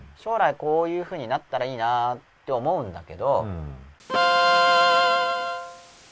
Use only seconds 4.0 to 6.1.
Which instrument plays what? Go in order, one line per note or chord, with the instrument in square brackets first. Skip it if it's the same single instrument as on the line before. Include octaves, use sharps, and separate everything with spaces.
[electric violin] C5 F5